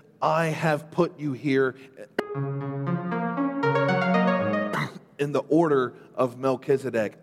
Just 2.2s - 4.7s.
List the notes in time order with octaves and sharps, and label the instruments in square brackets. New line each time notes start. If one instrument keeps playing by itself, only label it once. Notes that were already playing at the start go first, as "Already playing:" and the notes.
Already playing: [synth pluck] G#4
C#3
C#3
F3
A#3
C#4
C#3 A#4
C#5
F#3 F#5
F5
A#3 D#5
C#5
G#2
D#5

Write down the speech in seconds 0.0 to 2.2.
I have put you here